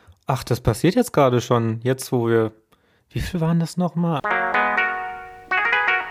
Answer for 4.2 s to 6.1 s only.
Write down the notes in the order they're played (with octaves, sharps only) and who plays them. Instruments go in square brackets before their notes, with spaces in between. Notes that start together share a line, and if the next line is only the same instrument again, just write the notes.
[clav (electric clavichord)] G#3
F#3 A#3
G#3 B3
F#4 A#4
F#4
G#4
A#4
G#4 B4
F#4 A#4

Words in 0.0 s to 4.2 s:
Ach, das passiert jetzt gerade schon. Jetzt, wo wir. Wie viel waren das nochmal?